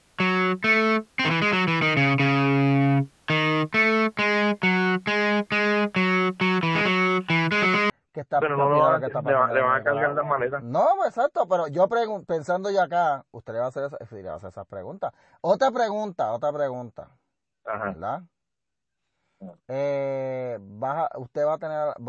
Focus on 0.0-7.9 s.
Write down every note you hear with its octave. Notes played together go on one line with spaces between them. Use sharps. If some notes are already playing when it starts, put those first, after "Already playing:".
F#3
A3
C4
D#3
E3
G#3
F#3
E3
D#3
C#3
C#3
D#3
A3
G#3
F#3
G#3
G#3
F#3
F#3
E3
G#3
F#3
E3
G#3
F#3
G#3